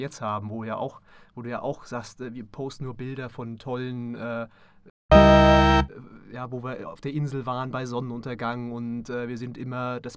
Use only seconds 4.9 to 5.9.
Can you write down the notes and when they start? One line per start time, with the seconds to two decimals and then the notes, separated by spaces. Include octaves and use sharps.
5.12 C#2 G3 E4 A#4 D#5 G5